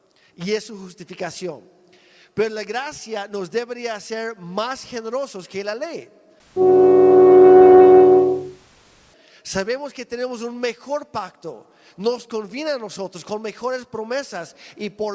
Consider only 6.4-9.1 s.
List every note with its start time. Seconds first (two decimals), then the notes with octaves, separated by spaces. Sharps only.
6.58 G2 C#3 F#4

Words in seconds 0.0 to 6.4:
Y es su justificación. Pero la gracia nos debería hacer más generosos que la ley.